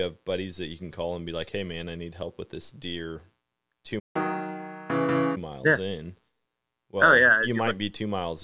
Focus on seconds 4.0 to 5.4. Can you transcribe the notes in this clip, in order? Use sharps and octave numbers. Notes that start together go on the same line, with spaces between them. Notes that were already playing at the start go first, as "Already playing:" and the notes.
D#3 F#3
C#3 E3
C#3 E3